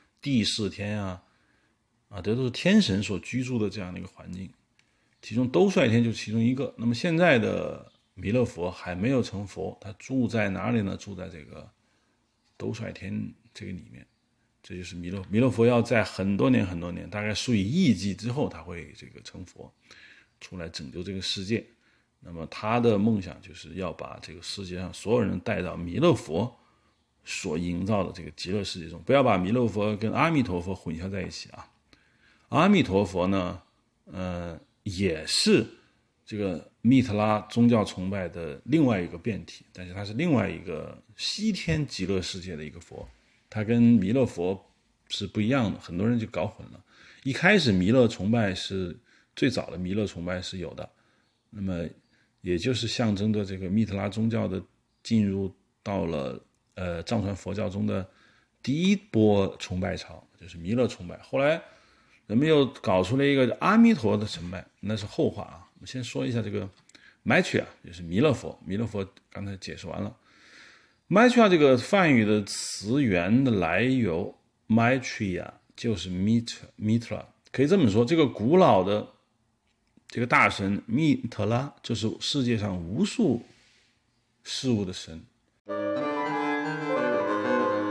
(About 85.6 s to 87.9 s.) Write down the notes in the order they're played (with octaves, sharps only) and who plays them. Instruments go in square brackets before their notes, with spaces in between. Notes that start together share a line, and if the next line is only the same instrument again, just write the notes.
[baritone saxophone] G#2 [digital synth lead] D5
[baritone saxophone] C3
[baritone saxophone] D3 [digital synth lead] D5
[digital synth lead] B5
[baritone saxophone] D#3
[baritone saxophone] D3 [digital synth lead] G#5
[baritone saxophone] D#3
D3
[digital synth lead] C5
[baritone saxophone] B2 [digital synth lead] D5
[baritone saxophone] G#2 [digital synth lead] D5
[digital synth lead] B4
[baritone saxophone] G#2 [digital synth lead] C5
[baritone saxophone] B2 [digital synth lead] C5
[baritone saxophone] G#2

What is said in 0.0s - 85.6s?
地势天啊。啊，这都是天神所居住的这样的一个环境，其中兜率天就是其中一个。那么现在的弥勒佛还没有成佛，他住在哪里呢？住在这个兜率天这个里面，这就是弥勒弥勒佛要在很多年很多年，大概数以亿计之后，他会这个成佛，出来拯救这个世界。那么他的梦想就是要把这个世界上所有人带到弥勒佛所营造的这个极乐世界中，不要把弥勒佛跟阿弥陀佛混淆在一起啊。阿弥陀佛呢，呃，也是这个密特拉宗教崇拜的另外一个变体，但是它是另外一个西天极乐世界的一个佛，它跟弥勒佛是不一样的，很多人就搞混了。一开始弥勒崇拜是最早的弥勒崇拜是有的，那么也就是象征着这个密特拉宗教的进入到了呃藏传佛教中的第一波崇拜潮，就是弥勒崇拜，后来。人们又搞出了一个阿弥陀的崇拜，那是后话啊。我们先说一下这个 Maitreya，就是弥勒佛。弥勒佛刚才解释完了。Maitreya 这个梵语的词源的来由，Maitreya 就是 Mitra，Mitra 可以这么说，这个古老的 这个大神密特拉，就是世界上无数事物的神，